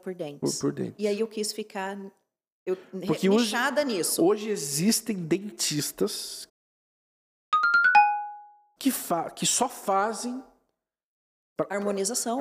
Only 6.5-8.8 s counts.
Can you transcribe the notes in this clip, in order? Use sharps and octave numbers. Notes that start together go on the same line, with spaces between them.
D#6
F6
F6
F#6
G#5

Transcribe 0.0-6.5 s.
por Por, dentes. por dentro. E aí eu quis ficar eu, Porque hoje- nichada nisso. Hoje existem dentistas